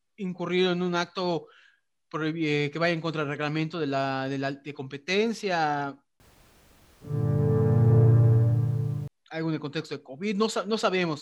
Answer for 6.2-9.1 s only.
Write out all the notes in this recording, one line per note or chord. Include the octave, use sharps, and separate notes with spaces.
G2 A#2 D3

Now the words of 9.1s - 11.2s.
algo en el contexto de COVID, no, no sabemos.